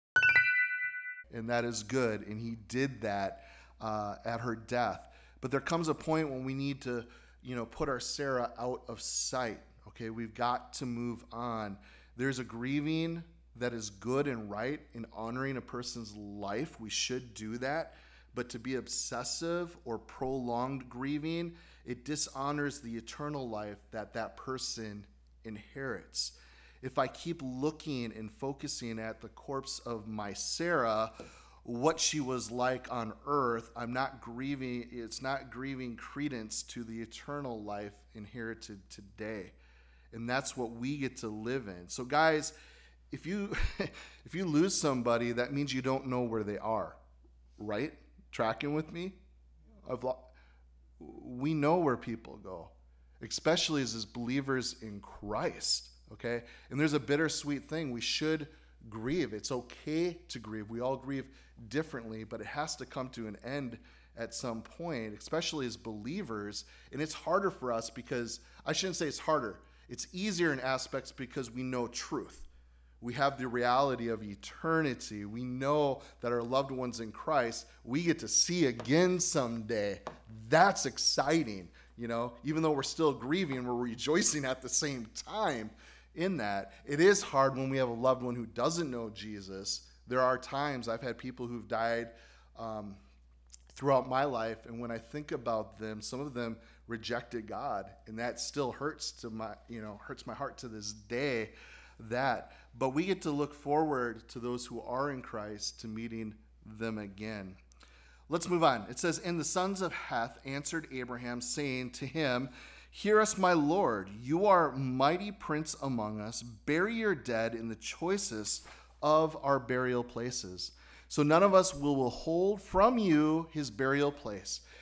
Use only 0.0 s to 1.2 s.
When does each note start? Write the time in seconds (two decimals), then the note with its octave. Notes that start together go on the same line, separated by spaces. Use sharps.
0.16 F#6
0.23 E7
0.29 D7
0.36 B6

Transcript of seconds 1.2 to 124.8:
And that is good. And he did that uh, at her death. But there comes a point when we need to, you know, put our Sarah out of sight, okay? We've got to move on. There's a grieving that is good and right in honoring a person's life. We should do that. But to be obsessive or prolonged grieving, it dishonors the eternal life that that person inherits. If I keep looking and focusing at the corpse of my Sarah, what she was like on earth, I'm not grieving, it's not grieving credence to the eternal life inherited today. And that's what we get to live in. So, guys, if you if you lose somebody, that means you don't know where they are, right? Tracking with me? I've lo- we know where people go, especially as, as believers in Christ. Okay, and there's a bittersweet thing. We should grieve. It's okay to grieve. We all grieve differently, but it has to come to an end at some point, especially as believers. And it's harder for us because I shouldn't say it's harder. It's easier in aspects because we know truth we have the reality of eternity. We know that our loved ones in Christ, we get to see again someday. That's exciting, you know, even though we're still grieving, we're rejoicing at the same time in that. It is hard when we have a loved one who doesn't know Jesus. There are times I've had people who've died um, throughout my life, and when I think about them, some of them rejected God, and that still hurts to my, you know, hurts my heart to this day that. But we get to look forward to those who are in Christ to meeting them again. Let's move on. It says, And the sons of Heth answered Abraham, saying to him, Hear us, my Lord. You are mighty prince among us. Bury your dead in the choicest of our burial places. So none of us will withhold from you his burial place,